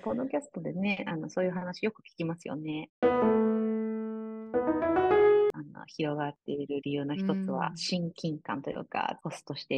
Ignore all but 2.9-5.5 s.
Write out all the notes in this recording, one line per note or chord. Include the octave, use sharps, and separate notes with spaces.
B3
A3
B3
D#4
E4
F#4
G#4